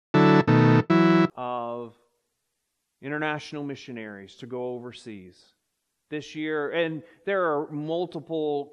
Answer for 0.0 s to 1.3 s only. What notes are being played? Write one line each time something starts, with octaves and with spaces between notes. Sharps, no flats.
D3 F#3 E4 A4
B2 D#3 A3
E3 F#3 E4